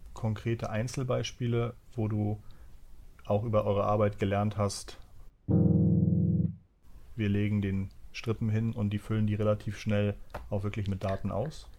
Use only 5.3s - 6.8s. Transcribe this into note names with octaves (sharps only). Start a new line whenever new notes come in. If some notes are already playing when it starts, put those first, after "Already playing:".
F#2 A#2 D#3 F3 G3